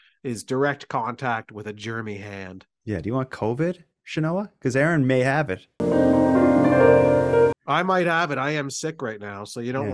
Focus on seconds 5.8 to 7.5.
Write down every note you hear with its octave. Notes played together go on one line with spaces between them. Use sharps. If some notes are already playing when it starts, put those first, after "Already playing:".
Already playing: F2 C3 F3 A3 A#3 D4
C4 D#4
C4 D#4
D#4
D4 F4
F2 C3 F3 A3
D5
C5
A#4 D5
A#4